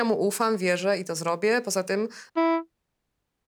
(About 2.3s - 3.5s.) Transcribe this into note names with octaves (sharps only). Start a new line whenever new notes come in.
E4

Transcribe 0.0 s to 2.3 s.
mu ufam, wierzę i to zrobię. Poza tym